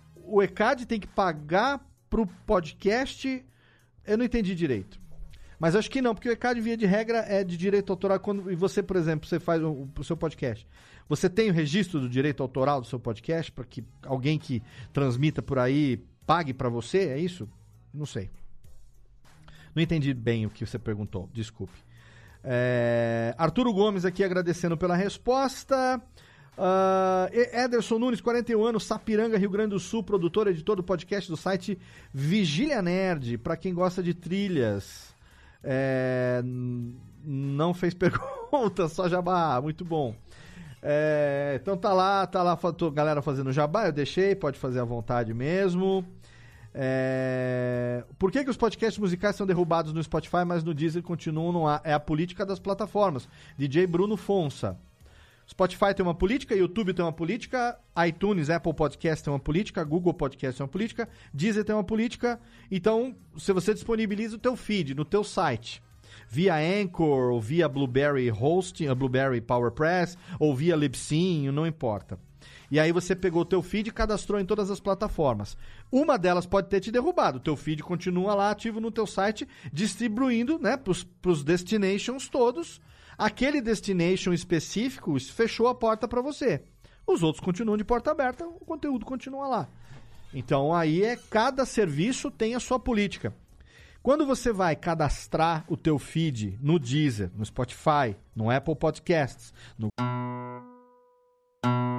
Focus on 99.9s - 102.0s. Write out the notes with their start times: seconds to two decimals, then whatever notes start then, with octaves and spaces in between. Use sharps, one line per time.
99.98 B2
101.64 B2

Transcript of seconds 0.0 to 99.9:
o ECAD tem que pagar pro podcast, eu não entendi direito. Mas acho que não, porque o ECAD, via de regra, é de direito autoral. Quando, e você, por exemplo, você faz o, o seu podcast. Você tem o registro do direito autoral do seu podcast para que alguém que transmita por aí pague para você? É isso? Não sei. Não entendi bem o que você perguntou, desculpe. É, Arturo Gomes aqui agradecendo pela resposta. Uh, Ederson Nunes, 41 anos, Sapiranga, Rio Grande do Sul, produtor, editor do podcast do site Vigília Nerd, para quem gosta de trilhas. É, não fez pergunta, só jabá, muito bom. É, então tá lá, tá lá, galera fazendo jabá, eu deixei, pode fazer à vontade mesmo. É... Por que, que os podcasts musicais são derrubados no Spotify, mas no Deezer continuam no ar? É a política das plataformas. DJ Bruno Fonsa. Spotify tem uma política, YouTube tem uma política, iTunes, Apple Podcast tem uma política, Google Podcast tem uma política, Deezer tem uma política. Então, se você disponibiliza o teu feed no teu site, via Anchor, ou via Blueberry Hosting, Blueberry PowerPress, ou via Libsyn, não importa. E aí você pegou o teu feed e cadastrou em todas as plataformas. Uma delas pode ter te derrubado. O teu feed continua lá ativo no teu site, distribuindo né, para os destinations todos Aquele destination específico fechou a porta para você. Os outros continuam de porta aberta, o conteúdo continua lá. Então aí é cada serviço tem a sua política. Quando você vai cadastrar o teu feed no Deezer, no Spotify, no Apple Podcasts, no